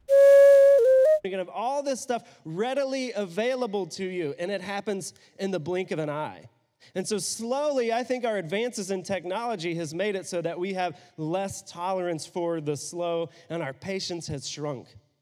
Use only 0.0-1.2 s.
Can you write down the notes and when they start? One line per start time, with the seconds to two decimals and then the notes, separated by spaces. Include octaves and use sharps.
0.10 C#5
0.79 A#4
0.85 C5
1.05 D#5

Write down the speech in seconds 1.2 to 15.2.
You can have all this stuff readily available to you. And it happens in the blink of an eye. And so slowly, I think our advances in technology has made it so that we have less tolerance for the slow and our patience has shrunk.